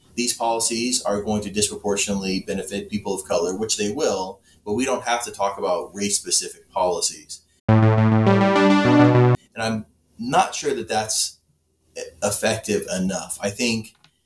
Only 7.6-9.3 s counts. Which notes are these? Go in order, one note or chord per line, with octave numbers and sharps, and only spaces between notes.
A2
A2
A2
A2
G3
G3
D4
D4
B2
B2
B2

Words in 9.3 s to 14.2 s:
And I'm not sure that that's effective enough. I think